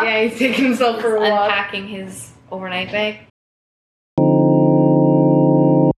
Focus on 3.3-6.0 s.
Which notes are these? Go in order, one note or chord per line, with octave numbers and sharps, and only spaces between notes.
D3 F3 C4 D#4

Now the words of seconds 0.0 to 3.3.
Yeah, he's taking himself for a He's walk. Unpacking his overnight bag.